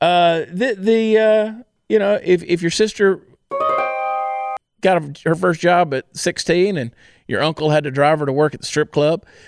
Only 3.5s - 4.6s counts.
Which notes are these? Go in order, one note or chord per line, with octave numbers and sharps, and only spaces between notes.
C#5
D#5
C5
G5